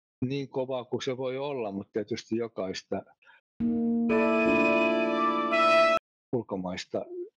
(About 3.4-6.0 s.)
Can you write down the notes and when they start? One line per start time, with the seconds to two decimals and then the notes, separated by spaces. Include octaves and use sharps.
3.60 A#3 D#4
4.10 E4 A4 D5 D#7
4.46 A3 D4 F4
5.11 D6
5.52 E5 D#7